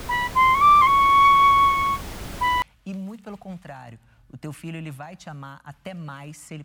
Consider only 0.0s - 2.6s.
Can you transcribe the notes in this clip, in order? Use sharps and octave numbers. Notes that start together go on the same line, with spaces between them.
B5
C6
C#6
D6
C6
C#6
B5